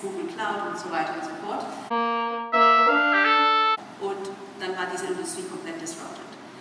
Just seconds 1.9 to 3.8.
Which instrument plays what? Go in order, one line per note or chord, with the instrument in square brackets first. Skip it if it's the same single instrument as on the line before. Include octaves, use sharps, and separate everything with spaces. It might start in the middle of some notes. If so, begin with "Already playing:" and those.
Already playing: [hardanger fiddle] A#3
[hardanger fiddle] A#3 [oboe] E5
[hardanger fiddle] D4 [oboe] F5
[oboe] G4
A4